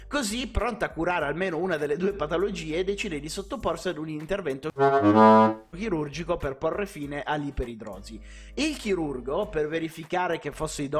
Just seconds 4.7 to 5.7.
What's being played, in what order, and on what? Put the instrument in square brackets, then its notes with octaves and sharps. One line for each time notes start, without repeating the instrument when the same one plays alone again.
[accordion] C#3
C#3
G#2
A2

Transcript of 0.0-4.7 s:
Così, pronta a curare almeno una delle due patologie, decide di sottoporsi ad un intervento